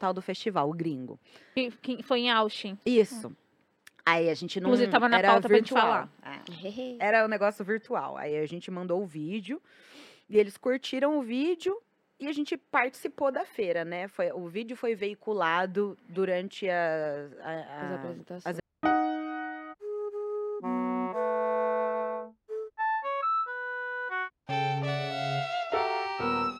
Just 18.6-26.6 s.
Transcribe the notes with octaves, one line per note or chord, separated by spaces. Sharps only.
D#4 F#5
G#4
G#4
F#3 B3
A3 B4
A4
A5
C#5
E6
B4
F#4
C#3 A4 G5
D5 E5 F#5
F5
F#4 G4 A4 E5 A#5
D#1 B3 A#4 E6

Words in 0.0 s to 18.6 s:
tal do festival, o gringo. Que- que Foi em Austin. Isso. Aí a gente não. Inclusive, tava na era pauta pra gente virtual. falar. É. Era um negócio virtual. Aí a gente mandou o vídeo e eles curtiram o vídeo e a gente participou da feira, né? Foi, o vídeo foi veiculado durante a- a- As a- apresentações.